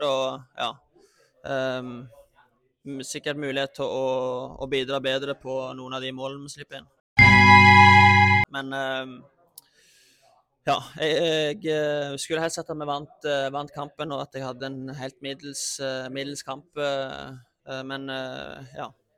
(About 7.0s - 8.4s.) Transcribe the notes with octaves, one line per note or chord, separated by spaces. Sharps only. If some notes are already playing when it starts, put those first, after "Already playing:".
G2 B2 G#5 B5 B6 C7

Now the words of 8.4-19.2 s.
Men um, ja, jeg, jeg eh, skulle helst sett at vi vant, eh, vant kampen, og at jeg hadde en helt middels, eh, middels kamp. Men ja,